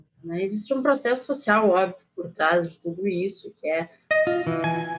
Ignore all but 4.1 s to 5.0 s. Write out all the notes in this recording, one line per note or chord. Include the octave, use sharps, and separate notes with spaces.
D#5
F4
E3
G#5
G#5